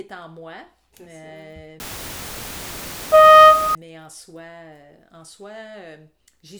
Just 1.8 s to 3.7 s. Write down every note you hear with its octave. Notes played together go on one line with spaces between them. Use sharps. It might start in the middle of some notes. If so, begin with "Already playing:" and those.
D#5